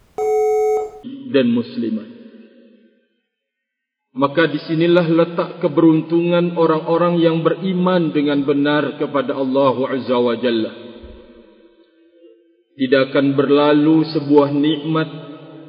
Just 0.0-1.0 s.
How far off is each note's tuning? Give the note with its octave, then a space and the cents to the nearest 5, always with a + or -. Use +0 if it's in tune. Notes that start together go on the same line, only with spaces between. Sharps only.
A4 -45 F#5 +5